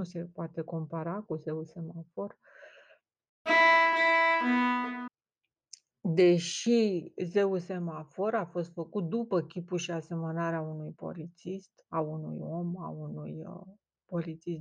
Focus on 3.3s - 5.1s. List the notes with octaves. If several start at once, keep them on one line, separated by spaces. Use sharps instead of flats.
E4
E4
B3